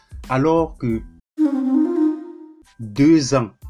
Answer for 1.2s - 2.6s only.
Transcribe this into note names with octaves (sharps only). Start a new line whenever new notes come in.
D#4
C#4
C4
C4
D#4
F4
D#4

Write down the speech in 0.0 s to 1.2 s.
alors que